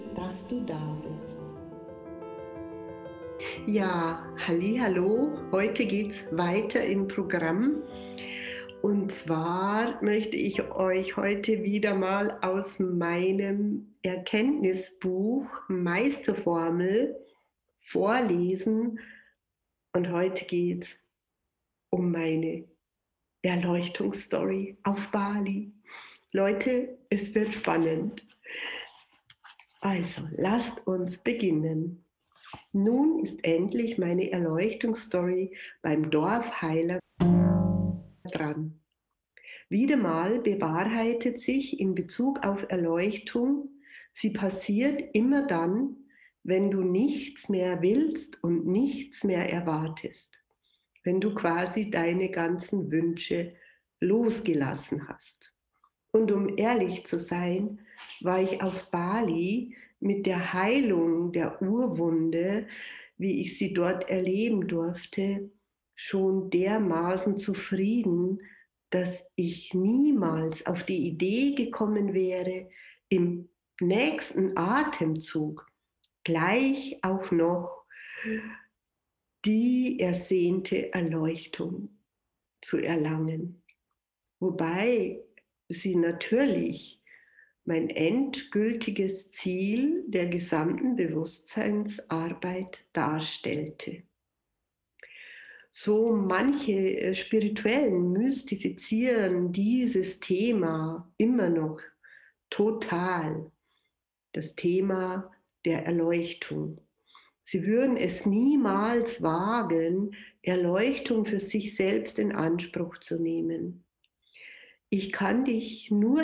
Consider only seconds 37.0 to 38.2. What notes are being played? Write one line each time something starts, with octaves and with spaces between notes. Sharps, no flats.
G1 F3